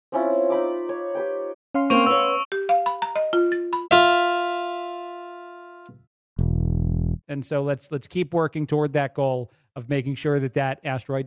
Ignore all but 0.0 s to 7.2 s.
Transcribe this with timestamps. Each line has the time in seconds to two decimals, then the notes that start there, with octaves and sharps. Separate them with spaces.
0.12 C4 C#4 E4 F4
0.50 D#4 B5 D6
0.89 C#5
1.15 G4 B4 G5
1.74 C#4 F5 C6
1.90 A#3 C4 C5 C#6 D7 F7
2.06 B3 C#5 E6
2.52 G4
2.69 F5
2.86 B5
3.02 A#5
3.16 D#5
3.33 F4
3.52 A6
3.73 B5
3.91 F4 E5
6.39 E1